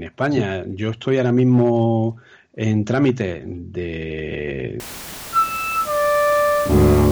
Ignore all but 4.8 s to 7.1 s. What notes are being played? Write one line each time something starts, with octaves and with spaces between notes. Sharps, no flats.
E6
D5
D2 G#2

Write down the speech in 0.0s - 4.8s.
España. Yo estoy ahora mismo en trámite de,